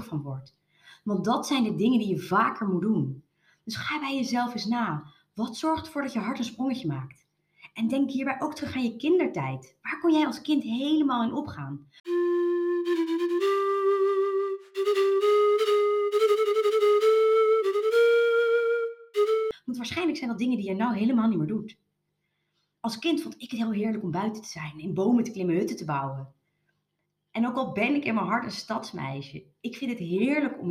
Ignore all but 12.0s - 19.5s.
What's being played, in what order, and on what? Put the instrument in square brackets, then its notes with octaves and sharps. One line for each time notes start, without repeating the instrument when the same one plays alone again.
[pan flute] F4
F4
E4
E4
F4
F4
G4
G4
G#4
G4
G#4
A4
G#4
G#4
A4
G#4
A4
G#4
A4
G#4
A4
G#4
A4
G4
G#4
A4
A#4
G#4
A4